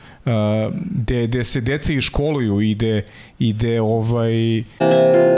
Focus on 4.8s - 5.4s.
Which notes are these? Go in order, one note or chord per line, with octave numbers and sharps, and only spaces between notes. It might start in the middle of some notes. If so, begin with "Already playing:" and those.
Already playing: C3 E3 A#3
E4
F4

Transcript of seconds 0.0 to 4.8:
a, gde, gde se deca i školuju i gde, i gde ovaj,